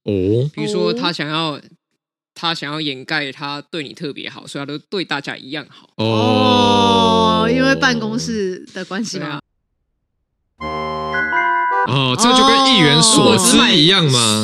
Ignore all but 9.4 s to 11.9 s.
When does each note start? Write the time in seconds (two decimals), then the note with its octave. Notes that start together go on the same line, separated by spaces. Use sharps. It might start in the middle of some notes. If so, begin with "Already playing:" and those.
10.61 D#2 C6
11.13 F#6 G#6 B6
11.32 F4 B5 G6 C7
11.71 G4 B4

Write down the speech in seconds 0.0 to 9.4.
哦，比如说他想要。他想要掩盖他对你特别好，所以他都对大家一样好。哦，因为办公室的关系嘛。